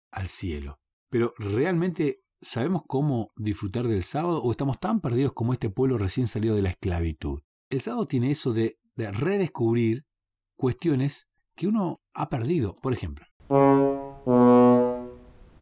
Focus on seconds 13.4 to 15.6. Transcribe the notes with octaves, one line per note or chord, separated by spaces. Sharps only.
C#3
B2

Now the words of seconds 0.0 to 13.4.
al cielo. Pero ¿realmente sabemos cómo disfrutar del sábado o estamos tan perdidos como este pueblo recién salido de la esclavitud? El sábado tiene eso de, de redescubrir cuestiones que uno ha perdido. Por ejemplo,